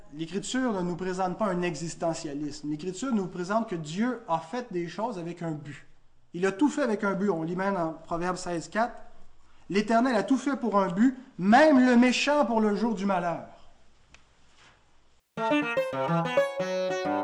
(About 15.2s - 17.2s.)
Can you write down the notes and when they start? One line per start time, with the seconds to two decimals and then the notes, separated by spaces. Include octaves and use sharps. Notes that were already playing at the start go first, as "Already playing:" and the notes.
15.37 A3
15.50 D4
15.62 A#3
15.77 C5
15.93 C3
16.08 E3
16.25 B3
16.37 C#5
16.60 F#3
16.90 F#4
17.05 G2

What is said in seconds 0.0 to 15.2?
l'Écriture ne nous présente pas un existentialisme. L'Écriture nous présente que Dieu a fait des choses avec un but. Il a tout fait avec un but. On lit même dans Proverbe 16, 4. L'Éternel a tout fait pour un but, même le méchant pour le jour du malheur.